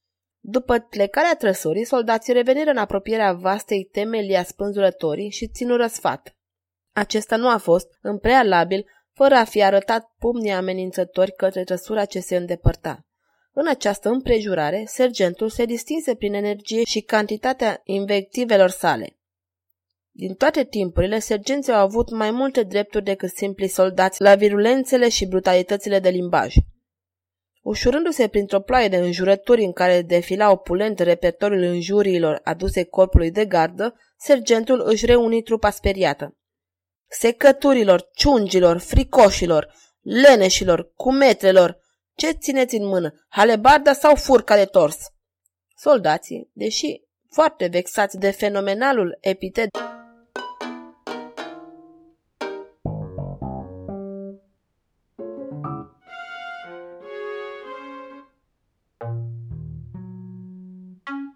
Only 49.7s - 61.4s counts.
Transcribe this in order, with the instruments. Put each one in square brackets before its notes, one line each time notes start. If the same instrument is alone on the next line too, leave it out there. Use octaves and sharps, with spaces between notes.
[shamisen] A#3 A#4 D#5
B4 B5
B3 D4 E4
D#3 B3 A#4
D#3 E3 F4
G3 D#4 A#4
[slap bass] G#1
F#2
F#1
C2
F#2
G3
[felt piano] A3 F4 C#5
C#4 C5
D3
E1 C#3 E4 F#5 D6 E6
[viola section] F5 F#5
F3
F#4 G#4 C#5
C#4 C5
[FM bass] A#2
[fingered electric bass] D#2
F#3
[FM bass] C#4